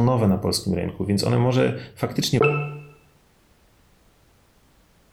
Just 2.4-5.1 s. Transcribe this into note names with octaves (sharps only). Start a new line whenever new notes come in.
D3 A4 E7